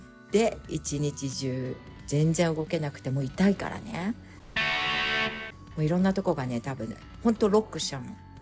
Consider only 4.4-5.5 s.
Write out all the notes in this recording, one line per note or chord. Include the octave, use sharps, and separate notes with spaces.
A3 F#4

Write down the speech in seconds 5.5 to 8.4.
もういろんなとこがね多分ねほんとロックしちゃうの。